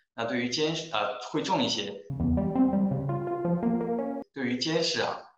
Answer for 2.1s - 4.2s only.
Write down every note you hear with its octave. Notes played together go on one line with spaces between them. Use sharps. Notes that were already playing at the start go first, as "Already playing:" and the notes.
Already playing: C#3
E2
G3
C4
G3
C#3
F4
F4
F3
A#3
A#3
C#4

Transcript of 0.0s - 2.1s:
那对于监事呃会重一些。